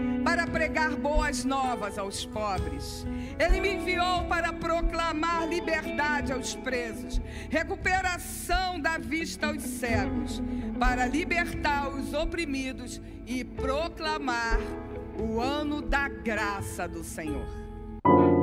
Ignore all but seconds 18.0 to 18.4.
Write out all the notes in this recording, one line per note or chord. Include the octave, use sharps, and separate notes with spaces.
F#2 D3 F3 A#3 B5